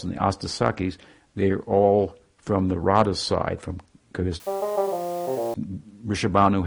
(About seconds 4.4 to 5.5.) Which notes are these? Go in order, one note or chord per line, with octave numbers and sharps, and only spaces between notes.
G3
G#3
G3
G3
F3
C3
A#2